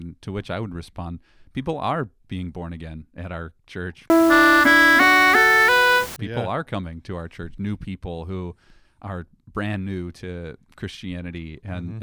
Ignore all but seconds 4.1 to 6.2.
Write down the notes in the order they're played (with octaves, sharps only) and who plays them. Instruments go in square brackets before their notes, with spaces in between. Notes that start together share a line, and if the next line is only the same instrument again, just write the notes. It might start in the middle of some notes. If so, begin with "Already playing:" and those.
Already playing: [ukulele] E4
[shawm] D4
[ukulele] D4 [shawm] E4
[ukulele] D4 [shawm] F#4
[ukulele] F#4 [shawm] A4
[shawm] B4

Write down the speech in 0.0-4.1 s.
And to which I would respond, people are being born again at our church.